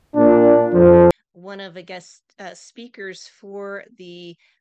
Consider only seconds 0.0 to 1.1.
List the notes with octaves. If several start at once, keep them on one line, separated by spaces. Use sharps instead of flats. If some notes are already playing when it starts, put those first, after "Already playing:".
A#2 D4
F2 F3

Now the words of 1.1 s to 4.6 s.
one of the guest uh, speakers for the